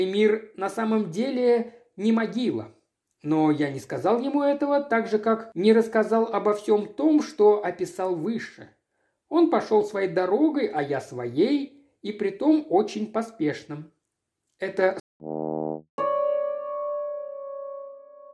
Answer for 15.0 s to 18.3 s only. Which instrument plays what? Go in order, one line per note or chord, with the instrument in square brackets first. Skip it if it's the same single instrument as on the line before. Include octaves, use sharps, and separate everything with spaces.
[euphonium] D#2
[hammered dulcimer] C#5 D5